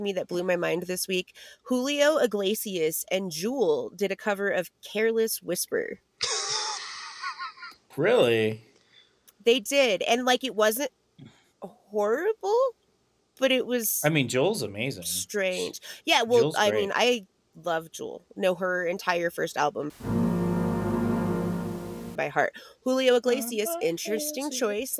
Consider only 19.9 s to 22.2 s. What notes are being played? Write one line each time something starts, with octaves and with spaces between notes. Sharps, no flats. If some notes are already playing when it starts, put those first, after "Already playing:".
G#1 F3 A#3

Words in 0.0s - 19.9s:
me that blew my mind this week? Julio Iglesias and Jewel did a cover of Careless Whisper. Really? They did, and like it wasn't horrible, but it was I mean, Jewel's amazing. strange. Yeah, well, Jewel's I great. mean, I love Jewel. Know her entire first album